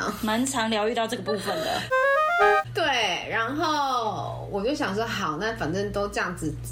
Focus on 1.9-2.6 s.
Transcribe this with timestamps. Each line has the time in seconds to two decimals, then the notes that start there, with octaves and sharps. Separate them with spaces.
1.90 C5
2.02 C#5
2.16 D#5
2.28 F5
2.40 G#4 D#5 G5